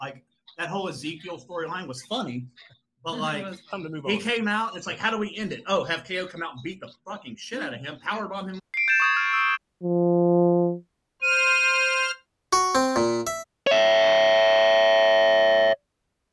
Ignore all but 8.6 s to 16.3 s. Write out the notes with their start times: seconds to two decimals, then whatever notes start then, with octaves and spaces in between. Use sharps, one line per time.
8.74 C7 D7
8.88 G6 A6 E7
9.00 C#6 D#6 G#6
9.17 F6
9.33 E6
9.83 F3
11.22 C5 F6 D#7
12.53 F#4
12.75 C4
12.96 A#2
13.27 E5
13.67 C#5 E5